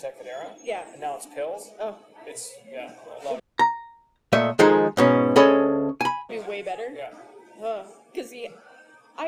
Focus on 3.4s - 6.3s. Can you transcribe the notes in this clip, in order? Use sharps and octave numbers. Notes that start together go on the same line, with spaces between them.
A#5
A#2 A3 D#5 E5
D#3 F3 G#3 D#4 G#4 A4
G#2 B2 C#4
D2 C#4 G#4 A4 D#5 B5
G#5 B5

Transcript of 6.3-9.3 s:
be way better. Yeah. Because see, I